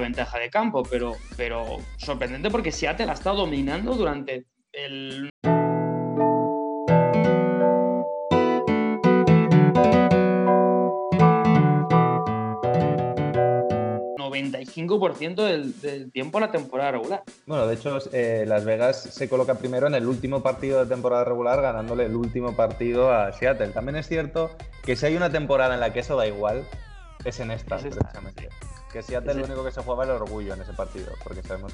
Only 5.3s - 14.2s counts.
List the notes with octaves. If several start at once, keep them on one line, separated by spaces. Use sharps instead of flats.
B2 E3 D4 A4 E5 A5
D4 A4 E5 A5
B2 E3 B4 D5 A5
A3
F#3 B3
B4 D5 A5
B3 E4 F#4 A4 F#5 B5
A3 D4
F#3 B3 F#4 A4 F#5 B5
E3 A3
D3 F#3
B3 F#4 D5 F#5 B5
A3
F#3 B3
F#3 B3
F#4 D5 F#5 B5
F#3
E3 A3 A4 F#5 B5 D6
A3
D3 F#3
B2 E3 A4 F#5 B5 D6
A2
B2 F#4 B4 D5 F#5
E3
A2 D3
B2
A2 D3
B2 F#4 B4 D5 F#5
A2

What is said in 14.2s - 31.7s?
95% del, del tiempo la temporada regular. Bueno, de hecho, eh, Las Vegas se coloca primero en el último partido de temporada regular, ganándole el último partido a Seattle. También es cierto que si hay una temporada en la que eso da igual, es en esta, Es esta, precisamente. Que Seattle Es lo único que se juega es el orgullo en ese partido, porque sabemos